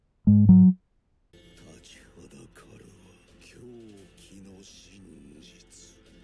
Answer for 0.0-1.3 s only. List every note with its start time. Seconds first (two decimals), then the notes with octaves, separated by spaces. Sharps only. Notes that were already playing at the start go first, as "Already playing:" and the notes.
0.27 G#2 G#3
0.49 F#3